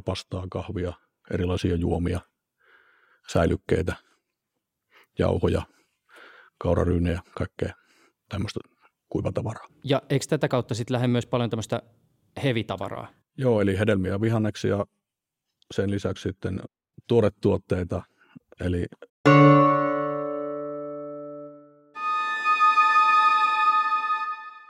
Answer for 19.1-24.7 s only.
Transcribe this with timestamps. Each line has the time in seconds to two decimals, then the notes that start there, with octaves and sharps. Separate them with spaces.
19.25 D3 C#5
22.01 A5 D#6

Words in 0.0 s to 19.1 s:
pastaa, kahvia, erilaisia juomia, säilykkeitä, jauhoja, kauraryynejä, kaikkea tämmöistä kuivatavaraa. Ja eikö tätä kautta sitten lähde myös paljon tämmöistä hevitavaraa? Joo, eli hedelmiä ja vihanneksia, sen lisäksi sitten tuoretuotteita, eli